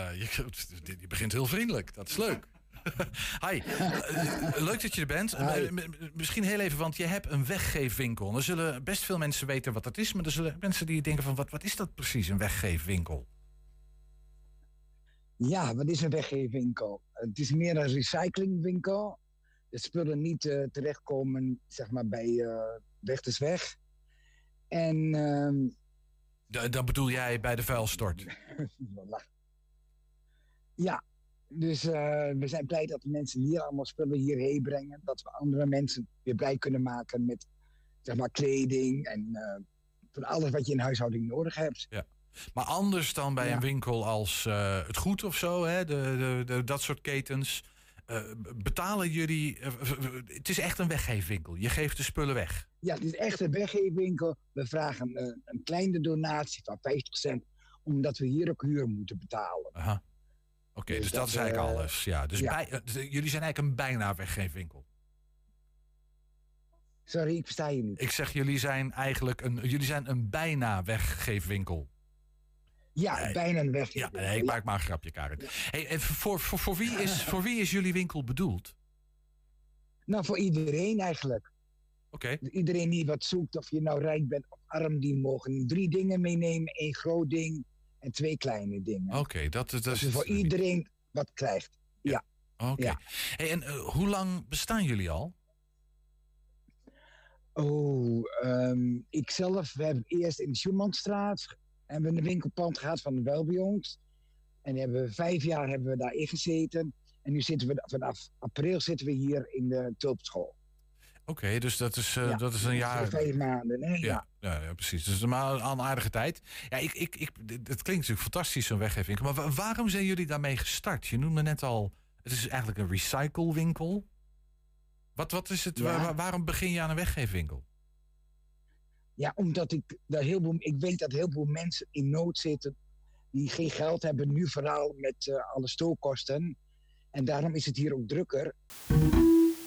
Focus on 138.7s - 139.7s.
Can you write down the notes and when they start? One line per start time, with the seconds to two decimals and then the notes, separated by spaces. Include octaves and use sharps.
138.90 D#3
139.01 D#4
139.13 E4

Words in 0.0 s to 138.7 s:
Je, je begint heel vriendelijk, dat is leuk. Hi, leuk dat je er bent. Misschien heel even, want je hebt een weggeefwinkel. Er zullen best veel mensen weten wat dat is, maar er zullen mensen die denken van wat, wat is dat precies, een weggeefwinkel? Ja, wat is een weggeefwinkel? Het is meer een recyclingwinkel. De spullen niet eh, terechtkomen zeg maar, bij eh Weg is Weg. En ehm, Da- Dan bedoel jij bij de vuilstort. ja, dus eh, we zijn blij dat de mensen hier allemaal spullen hierheen brengen. Dat we andere mensen weer blij kunnen maken met zeg maar, kleding en van alles wat je in huishouding nodig hebt. Ja. Maar anders dan bij een winkel als eh, het goed of zo, hè, de, de, de, dat soort ketens. eh, betalen jullie. eh, het is echt een weggeefwinkel. Je geeft de spullen weg. Ja, het is echt een weggeefwinkel. We vragen eh, een kleine donatie van 50 cent, omdat we hier ook huur moeten betalen. Aha. Oké, dus, Dus dat, dat, is eigenlijk alles. Ja, dus ja. Bij, dus jullie zijn eigenlijk een bijna weggeefwinkel. Sorry, ik versta je niet. Ik zeg, jullie zijn eigenlijk een, jullie zijn een bijna weggeefwinkel. Ja, bijna een weggeefwinkel. Ja, nee, ik maak maar een grapje, Karin. Hey, en voor, voor, voor, wie is, voor wie is jullie winkel bedoeld? Nou, voor iedereen eigenlijk. Oké. Iedereen die wat zoekt, of je nou rijk bent of arm, die mogen drie dingen meenemen. één groot ding en twee kleine dingen. Oké, dat, dat Dat is... je voor iedereen wat krijgt. Ja. Oké. Ja. Hey, en eh, hoe lang bestaan jullie al? Oh, ehm, ik zelf, we hebben eerst in de Schumannstraat hebben we een winkelpand gehad van de Welbejons. En hebben we, vijf jaar hebben we daarin gezeten. En nu zitten we vanaf april zitten we hier in de Tulpschool. Oké, dus dat is, eh, Ja, dat is een jaar... Vijf maanden, hè? Ja, ja, ja, precies. Dus maar al een aardige tijd. Ja, ik, ik, ik, het klinkt natuurlijk fantastisch, zo'n weggeving. Maar wa- waarom zijn jullie daarmee gestart? Je noemde net al, het is eigenlijk een recyclewinkel. Wat, wat is het? Ja. Waar- waarom begin je aan een weggeefwinkel? Ja, omdat ik, daar heel veel, ik weet dat heel veel mensen in nood zitten die geen geld hebben, nu vooral met eh, alle stookkosten. En daarom is het hier ook drukker.